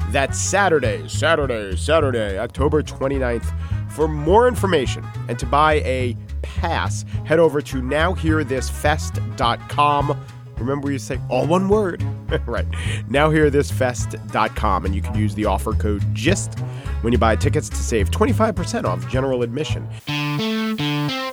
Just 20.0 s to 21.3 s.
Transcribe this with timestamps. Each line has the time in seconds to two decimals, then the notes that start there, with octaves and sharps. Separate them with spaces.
20.09 D3
20.39 A3
20.79 D3
21.08 C4